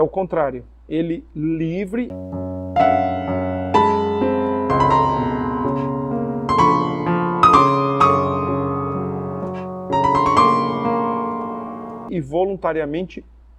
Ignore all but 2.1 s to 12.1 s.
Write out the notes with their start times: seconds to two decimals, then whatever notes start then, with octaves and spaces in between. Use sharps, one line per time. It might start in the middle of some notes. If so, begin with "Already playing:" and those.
Already playing: F#2
2.32 F#2
2.76 F5
2.79 F#2 E5 F#5
3.28 F#2
3.74 G#3 A5 B5
4.21 C4
4.70 C#2 C6
4.80 B5
4.90 A#5 C6
5.16 B2
5.64 C#3
6.11 A#3
6.49 C6
6.58 F3 B5 C#6
7.06 F3
7.43 D#6
7.53 C#3 C6 D6
8.00 F#2 C#6 D#6
8.48 C#3
8.95 F#3
9.42 F#3
9.90 C#3 A#5
10.04 B5
10.15 C6
10.26 C#6
10.37 A#3 C6 D6
10.85 A#3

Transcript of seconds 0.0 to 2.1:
o contrário. Ele livre